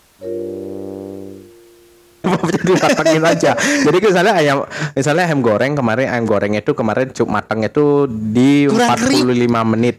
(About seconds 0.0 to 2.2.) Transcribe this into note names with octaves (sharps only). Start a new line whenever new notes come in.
G2 F4 A#4 C#5